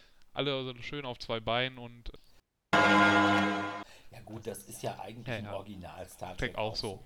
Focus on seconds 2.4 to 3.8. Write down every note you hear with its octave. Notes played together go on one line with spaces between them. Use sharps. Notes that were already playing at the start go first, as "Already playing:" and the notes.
G2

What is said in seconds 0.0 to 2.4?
alle so schön auf zwei Beinen und